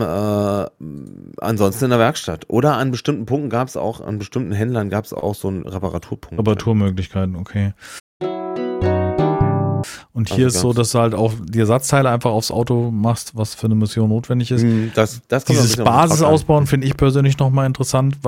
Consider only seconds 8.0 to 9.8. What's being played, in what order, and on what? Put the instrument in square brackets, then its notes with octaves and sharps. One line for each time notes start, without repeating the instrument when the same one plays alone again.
[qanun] F#3 E4
B3 B5
[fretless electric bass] F#2 [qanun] D#4 F#4 C#5
[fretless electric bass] D#3 [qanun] G3 D4 E4
[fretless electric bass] G#2 C#3 E3